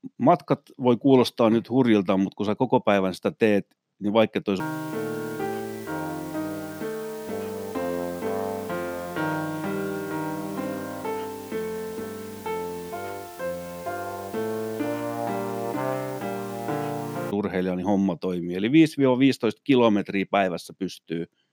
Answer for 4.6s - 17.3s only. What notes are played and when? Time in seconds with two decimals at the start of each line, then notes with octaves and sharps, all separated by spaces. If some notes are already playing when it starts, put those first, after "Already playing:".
Already playing: C3 D#3
4.93 A#2 A3
5.40 A2 G4
5.87 F2 D#3
6.34 G2 D#4
6.81 A3
7.28 G2 A3
7.75 F2 C4
8.22 G2 A3
8.69 F2 F3
9.15 G2 D#3
9.63 G2 G3
10.11 D#3
10.57 C4
11.04 G2 A4
11.51 F2 A3
11.98 G2 A3
12.45 F2 A4
12.92 G2 F4
13.39 F2 C5
13.86 G2 F4
14.33 A2 A3
14.80 A#2 D4
15.27 G3
15.74 C3 D4
16.21 A#2 G3
16.68 D3
17.15 F3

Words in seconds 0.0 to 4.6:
matkat voi kuulostaa nyt hurjilta, mutta kun sä koko päivän sitä teet, niin vaikka tois